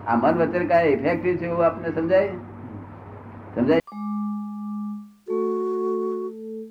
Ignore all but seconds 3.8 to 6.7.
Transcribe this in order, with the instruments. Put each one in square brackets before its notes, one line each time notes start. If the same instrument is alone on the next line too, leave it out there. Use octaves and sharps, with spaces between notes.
[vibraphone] G#3 D6
[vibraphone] A3 A4 [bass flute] F#4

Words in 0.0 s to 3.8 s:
આ મન વચન કાંઈ ઇફેક્ટિવ છે એવું આપને સમજાય? સમજાય